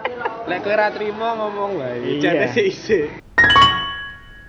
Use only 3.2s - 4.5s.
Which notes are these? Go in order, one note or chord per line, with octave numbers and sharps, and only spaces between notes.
A#6
G#6
F#7
C#6
F#7